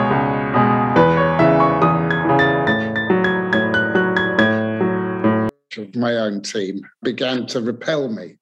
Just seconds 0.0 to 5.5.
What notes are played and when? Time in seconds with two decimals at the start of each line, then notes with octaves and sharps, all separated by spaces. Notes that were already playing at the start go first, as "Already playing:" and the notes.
Already playing: C#2 B2 G#3 C#5
0.11 C#2
0.54 B2 G#3
0.96 E2 B4
1.17 C#5
1.39 C#3 E3 E5
1.60 C#6
1.82 E2 D#6
2.11 G#6
2.25 C#3 E3
2.39 A6
2.67 A2 A6
2.96 A6
3.10 F#3
3.24 G#6
3.53 A2 G#6
3.74 F#6
3.95 F#3 F#6
4.17 G#6
4.38 A2 G#6
4.80 F#3
5.24 A2